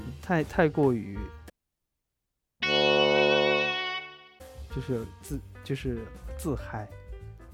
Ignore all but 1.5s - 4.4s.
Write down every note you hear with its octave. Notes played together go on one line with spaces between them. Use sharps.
D2 F#4